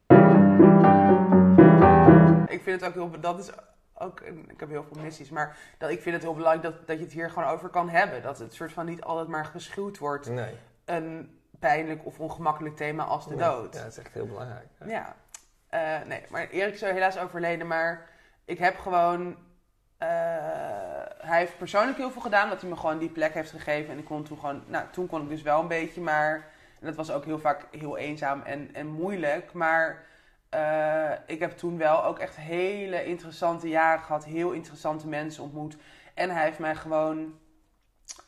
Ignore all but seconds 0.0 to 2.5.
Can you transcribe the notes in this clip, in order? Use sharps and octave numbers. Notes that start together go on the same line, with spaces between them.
C#3 E3 G3
G2
E3 G3
G2 G4
F#3
F#2
C#3 E3 G3
E2 G4
C#3 E3 G3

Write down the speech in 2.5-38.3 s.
Ik vind het ook heel... Dat is ook... Ik heb heel veel missies, maar dat, ik vind het heel belangrijk dat, dat je het hier gewoon over kan hebben. Dat het soort van niet altijd maar geschuwd wordt. Nee. Een pijnlijk of ongemakkelijk thema als de dood. Ja, dat is echt heel belangrijk. Ja. Eh, nee, maar Erik is helaas overleden. Maar ik heb gewoon... eh, hij heeft persoonlijk heel veel gedaan. Dat hij me gewoon die plek heeft gegeven. En ik kon toen gewoon... Nou, toen kon ik dus wel een beetje. Maar en dat was ook heel vaak heel eenzaam en, en moeilijk. Maar eh, ik heb toen wel ook echt hele interessante jaren gehad. Heel interessante mensen ontmoet. En hij heeft mij gewoon